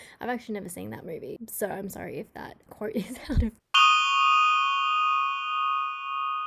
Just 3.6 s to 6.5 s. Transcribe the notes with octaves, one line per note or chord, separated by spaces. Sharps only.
C#6 D#6 F#6 D#7 F7 G7